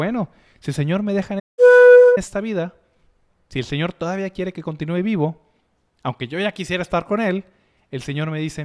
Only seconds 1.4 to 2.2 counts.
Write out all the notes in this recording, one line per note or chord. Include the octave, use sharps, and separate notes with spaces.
B4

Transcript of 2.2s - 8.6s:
esta vida, si el Señor todavía quiere que continúe vivo, aunque yo ya quisiera estar con Él, el Señor me dice,